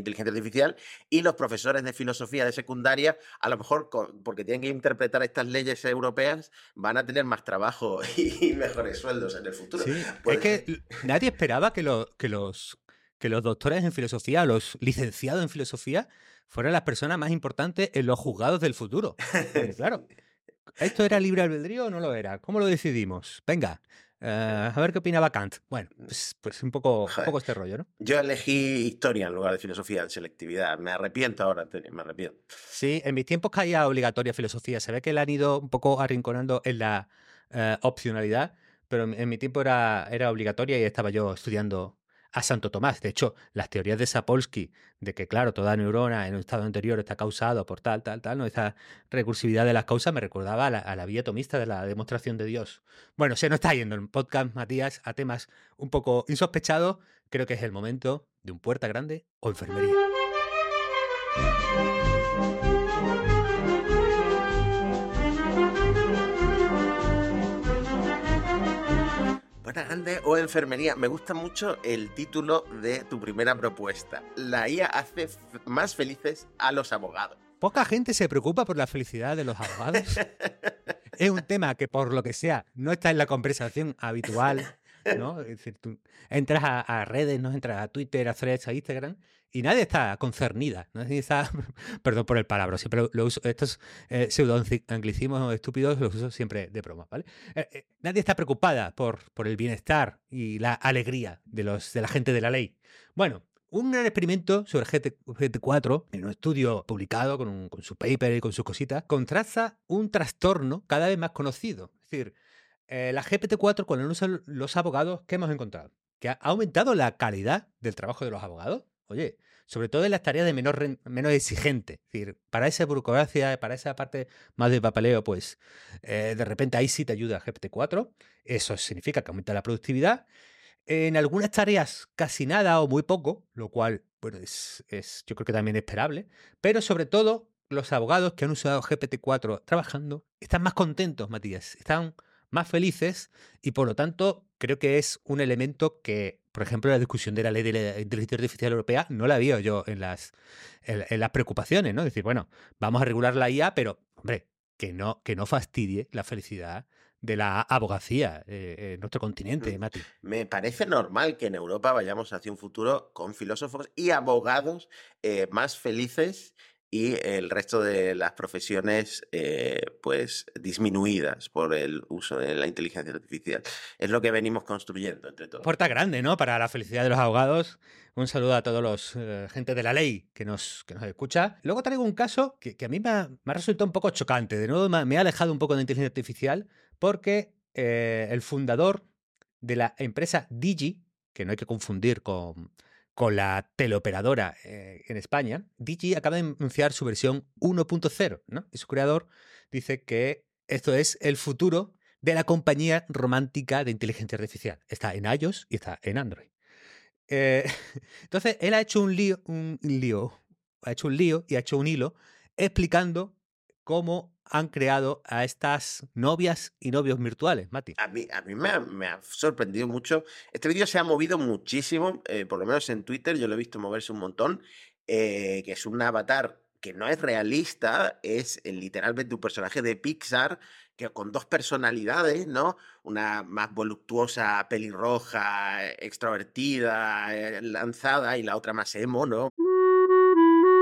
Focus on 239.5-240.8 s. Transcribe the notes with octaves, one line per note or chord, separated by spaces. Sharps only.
E4
F#4
F#4
E4
F#4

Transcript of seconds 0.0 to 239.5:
inteligencia artificial y los profesores de filosofía de secundaria, a lo mejor porque tienen que interpretar estas leyes europeas, van a tener más trabajo y mejores sueldos en el futuro. Sí, es que nadie esperaba que, que, los, que los doctores en filosofía, los licenciados en filosofía, fueran las personas más importantes en los juzgados del futuro. claro. ¿Esto era libre albedrío o no lo era? ¿Cómo lo decidimos? Venga, eh, a ver qué opinaba Kant. Bueno, pues, pues un, poco, poco este rollo, ¿no? Yo elegí historia en lugar de filosofía de selectividad. Me arrepiento ahora, me arrepiento. Sí, en mis tiempos caía obligatoria filosofía. Se ve que la han ido un poco arrinconando en la eh, opcionalidad, pero en, mi tiempo era, era obligatoria y estaba yo estudiando a Santo Tomás. De hecho, las teorías de Sapolsky, de que, claro, toda neurona en un estado anterior está causado por tal, tal, tal, ¿no? esa recursividad de las causas me recordaba a la, a la vía tomista de la demostración de Dios. Bueno, se nos está yendo el podcast, Matías, a temas un poco insospechados. Creo que es el momento de un puerta grande o enfermería. Grande o enfermería. Me gusta mucho el título de tu primera propuesta. La IA hace más felices a los abogados. Poca gente se preocupa por la felicidad de los abogados. es un tema que por lo que sea no está en la conversación habitual ¿no? Decir, entras a, redes, ¿no? Entras a Twitter, a Threads, a Instagram y nadie está concernida. Nadie está, perdón por el palabra, siempre lo, uso, estos eh, estúpidos los uso siempre de broma, ¿vale? Eh, eh, nadie está preocupada por, por el bienestar y la alegría de, los, de la gente de la ley. Bueno, un gran experimento sobre GT, 4 en un estudio publicado con, con, su paper y con sus cositas, contrasta un trastorno cada vez más conocido. Es decir, eh, la GPT-4, cuando usan los abogados, ¿qué hemos encontrado? Que ha aumentado la calidad del trabajo de los abogados. Oye, sobre todo en las tareas de menor, menos exigente. Es decir, para esa burocracia, para esa parte más de papeleo, pues eh, de repente ahí sí te ayuda GPT-4. Eso significa que aumenta la productividad. En algunas tareas casi nada o muy poco, lo cual, bueno, es yo creo que también esperable. Pero sobre todo, los abogados que han usado GPT-4 trabajando están más contentos, Matías. Están más felices y por lo tanto creo que es un elemento que, por ejemplo, la discusión de la ley de la inteligencia artificial europea no la vio yo en las, en, las preocupaciones, ¿no? Es decir, bueno, vamos a regular la IA, pero, hombre, que no, que no fastidie la felicidad de la abogacía eh, en nuestro continente, mm. Mati. Me parece normal que en Europa vayamos hacia un futuro con filósofos y abogados eh, más felices y el resto de las profesiones eh, pues disminuidas por el uso de la inteligencia artificial. Es lo que venimos construyendo entre todos. Puerta grande, ¿no? Para la felicidad de los abogados. Un saludo a todos los eh, gente de la ley que nos, que nos escucha. Luego traigo un caso que, a mí me ha, resultado un poco chocante. De nuevo me, ha alejado un poco de inteligencia artificial porque eh, el fundador de la empresa Digi, que no hay que confundir con con la teleoperadora eh, en España, Digi acaba de anunciar su versión 1.0, ¿no? Y su creador dice que esto es el futuro de la compañía romántica de inteligencia artificial. Está en iOS y está en Android. Eh, entonces, él ha hecho un lío, un lío, ha hecho un lío y ha hecho un hilo explicando cómo han creado a estas novias y novios virtuales, Mati. A mí, a mí me, ha, sorprendido mucho. Este vídeo se ha movido muchísimo, eh, por lo menos en Twitter, yo lo he visto moverse un montón, eh, que es un avatar que no es realista, es literalmente un personaje de Pixar que con dos personalidades, ¿no? Una más voluptuosa, pelirroja, extrovertida, eh, lanzada, y la otra más emo, ¿no?